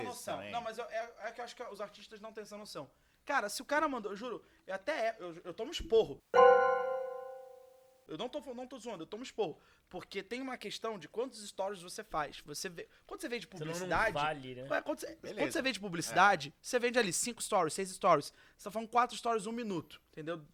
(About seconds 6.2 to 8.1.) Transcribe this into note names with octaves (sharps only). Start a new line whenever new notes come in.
B4 C5 F#5 G5 C6